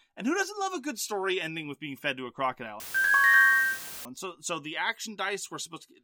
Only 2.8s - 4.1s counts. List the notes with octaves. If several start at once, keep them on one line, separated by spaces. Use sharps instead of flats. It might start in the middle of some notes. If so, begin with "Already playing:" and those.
G6
G#6
C#6
A#6
G6